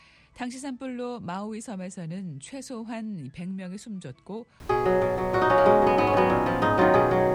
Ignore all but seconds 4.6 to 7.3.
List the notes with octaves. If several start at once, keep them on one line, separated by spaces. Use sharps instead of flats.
B2 G#4
F#3
B2
F#3
A#2 F#4
D#4
F#3 C#4
A#3
B2 G#3
F#3 B3
G#2 B3
C#4
D#3 F#3 B3
A#2
F3
G#2 D#4
D#3 F#3 F4
B2 G#4
F#3